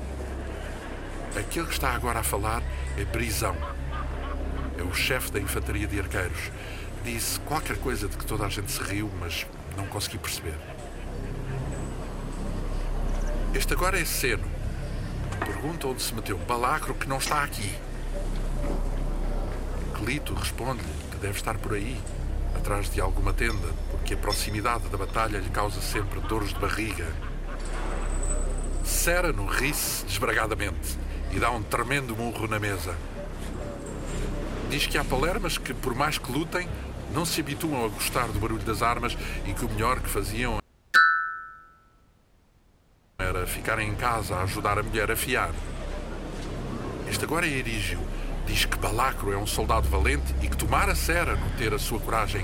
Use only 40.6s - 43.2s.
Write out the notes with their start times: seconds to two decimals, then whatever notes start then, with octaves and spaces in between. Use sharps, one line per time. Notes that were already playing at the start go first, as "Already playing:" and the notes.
40.94 E6 F#6 G6 A6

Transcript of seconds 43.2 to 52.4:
era ficarem em casa a ajudar a mulher a fiar. Este agora é Erígio. Diz que Balacro é um soldado valente e que tomara Serano ter a sua coragem